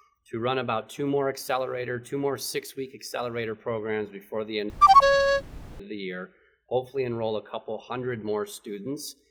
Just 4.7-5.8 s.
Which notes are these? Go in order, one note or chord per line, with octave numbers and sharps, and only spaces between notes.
D6
G5
C#6
C#5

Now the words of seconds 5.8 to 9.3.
of the year. Hopefully, enroll a couple hundred more students